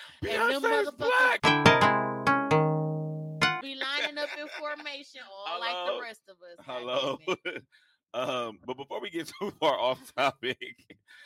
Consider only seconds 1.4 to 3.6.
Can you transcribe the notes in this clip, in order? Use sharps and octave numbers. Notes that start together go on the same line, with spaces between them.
D3 E4 E5 G5
C3 E4 A#4 D#5 A5
G#3 C4 E4
C#4
D#3
F4 F#5